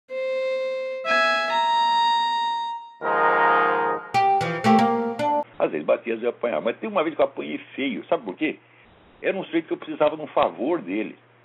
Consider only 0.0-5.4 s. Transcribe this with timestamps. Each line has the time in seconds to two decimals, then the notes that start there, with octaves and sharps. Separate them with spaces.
0.12 C5
1.06 E5 G#5
1.52 A#5
3.02 D#2 G#2 F3 G#3 D#4 A#4
4.14 G4
4.41 E3 F3
4.64 A3 A#3 G4
4.79 A#3
5.19 D4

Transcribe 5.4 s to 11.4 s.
às vezes batia, às vezes apanhava. Mas tem uma vez que eu apanhei feio. Sabe por quê? Era um sujeito que eu precisava de um favor dele.